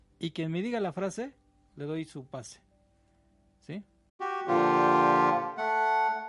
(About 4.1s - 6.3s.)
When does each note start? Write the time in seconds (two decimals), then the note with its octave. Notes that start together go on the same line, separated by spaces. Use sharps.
4.20 F#4 G4
4.48 A#2 D3 F3 F4 G4
5.58 A3 F#5